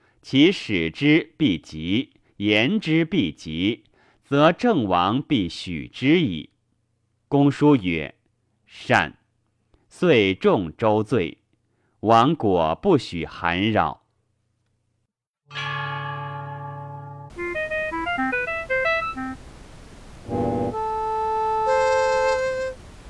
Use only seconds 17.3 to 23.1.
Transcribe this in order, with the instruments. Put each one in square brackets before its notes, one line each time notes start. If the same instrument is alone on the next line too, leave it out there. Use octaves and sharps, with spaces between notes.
[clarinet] F4
D#5
D#5
E4
F5
C4
B4
E5
C5
E5
E6
C4
[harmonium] E2 G2 A#2
A4
[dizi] C5